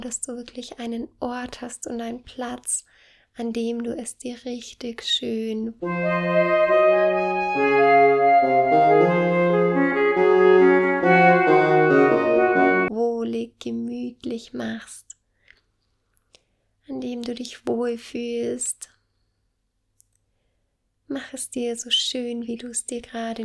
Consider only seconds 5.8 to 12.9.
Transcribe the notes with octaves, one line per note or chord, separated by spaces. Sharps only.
F3 C5
D#5
C5
D#5
F#3 D#5
G#5
G#5
G#5
C#3 G#4
F5
G#4
F5
C3 F5
F5
D#3
G#4
F3
C5
C5
G#4
C#4
G#4
F#3 G#4
G#4
C#4
C#4
F3 F#4
C5
D#3 F#4
F#4
C#3 D#5
A#2 D#5
A#2 F#4
F#2 F#4